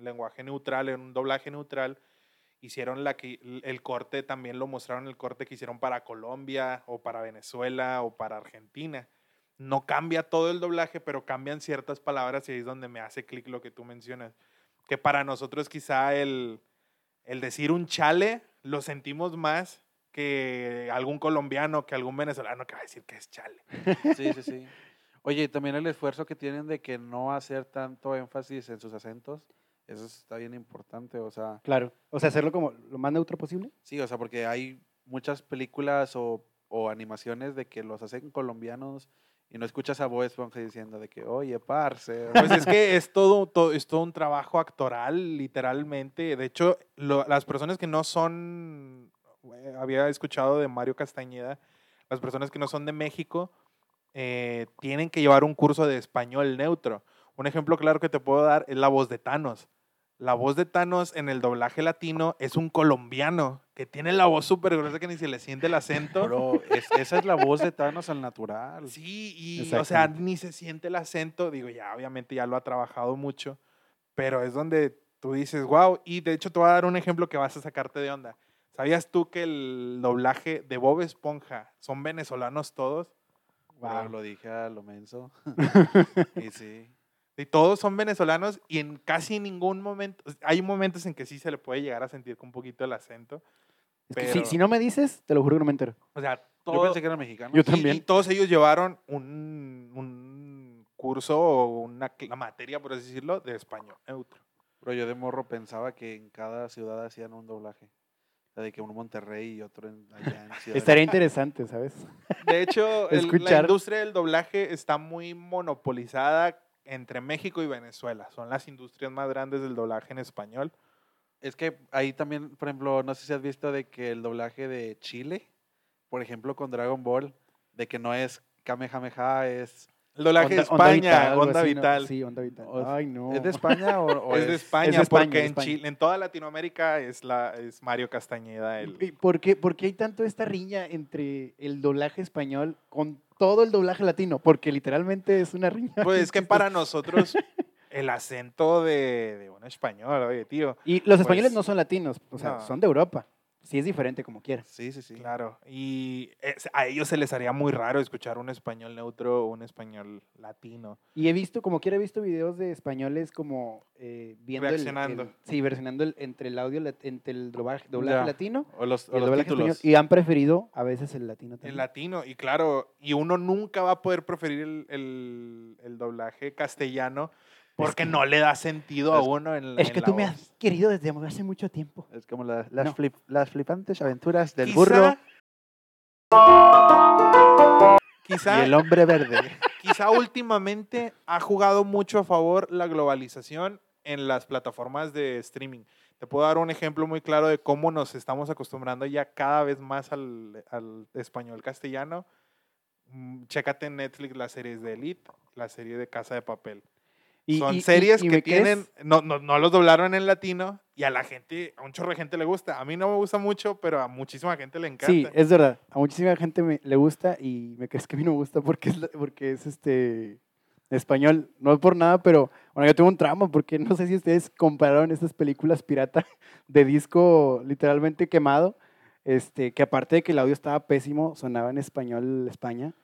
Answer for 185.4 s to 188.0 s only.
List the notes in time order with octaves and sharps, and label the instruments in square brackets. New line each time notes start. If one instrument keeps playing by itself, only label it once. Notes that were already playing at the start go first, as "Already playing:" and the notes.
[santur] A3
F4
D#6
D#4
A4
B4
D4
G3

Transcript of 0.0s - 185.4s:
lenguaje neutral, un doblaje neutral, hicieron la que, el corte, también lo mostraron el corte que hicieron para Colombia o para Venezuela o para Argentina. No cambia todo el doblaje, pero cambian ciertas palabras y ahí es donde me hace clic lo que tú mencionas. Que para nosotros quizá el, el decir un chale lo sentimos más que algún colombiano, que algún venezolano que va a decir que es chale. Sí, sí, sí. Oye, y también el esfuerzo que tienen de que no hacer tanto énfasis en sus acentos, eso está bien importante, o sea, Claro. O sea, hacerlo como lo más neutro posible. sí, o sea, porque hay muchas películas o, o animaciones de que los hacen colombianos y no escuchas a Bob Esponja diciendo de que, oye, parce. Pues es que es todo, todo- es todo un trabajo actoral, literalmente. De hecho, las personas que no son, eh, había escuchado de Mario Castañeda, las personas que no son de México eh, tienen que llevar un curso de español neutro. Un ejemplo claro que te puedo dar es la voz de Thanos. La voz de Thanos en el doblaje latino es un colombiano que tiene la voz súper gruesa que ni se le siente el acento. Bro, es- esa es la voz de Thanos al natural. Sí, y o sea, ni se siente el acento. Digo, ya, obviamente ya lo ha trabajado mucho, pero es donde tú dices, wow. Y de hecho, te voy a dar un ejemplo que vas a sacarte de onda. ¿Sabías tú que el doblaje de Bob Esponja son venezolanos todos? Bro, lo dije a lo menso. y sí. Y todos son venezolanos y en casi ningún momento, hay momentos en que sí se le puede llegar a sentir con un poquito el acento. Es que Pero- si, si no me dices, te lo juro que no me entero. O sea, Yo todo, pensé que eran mexicanos. Yo y- también. Y, todos ellos llevaron un, un curso o una, una materia, por así decirlo, de español neutro. Pero yo de morro pensaba que en cada ciudad hacían un doblaje. O sea, de que uno en Monterrey y otro en, allá en Ciudad de Estaría interesante, ¿sabes? De hecho, el- la industria del doblaje está muy monopolizada entre México y Venezuela. Son las industrias más grandes del doblaje en español. Es que ahí también, por ejemplo, no sé si has visto de que el doblaje de Chile, por ejemplo, con Dragon Ball, de que no es Kamehameha, es... El doblaje de Onda España, Onda así, ¿no? Vital. Sí, onda vital. O- Ay, no. ¿Es de España o, o es de España, es de España, porque de en España. Chile, en toda Latinoamérica es la es Mario Castañeda el ¿Y ¿Por qué, por qué hay tanto esta riña entre el doblaje español con todo el doblaje latino? Porque literalmente es una riña. Pues es que para nosotros el acento de, de un español, oye, tío. Y los pues, españoles no son latinos, o sea, no. son de Europa. Sí es diferente como quieras. Sí, sí, sí. Claro, y es- a ellos se les haría muy raro escuchar un español neutro o un español latino. Y he visto, como quiera, he visto videos de españoles como eh, viendo el- Reaccionando. el- sí, versionando el- entre el audio, entre el doblaje, doblaje latino O los, y o el los doblaje títulos. español. Y han preferido a veces el latino El también. latino, y claro, y uno nunca va a poder preferir el, el- el doblaje castellano porque que- no le da sentido a es- uno en la es que en tú la me voz. has querido desde hace mucho tiempo. Es como la- las, No. flip- las flipantes aventuras del Quizá- burro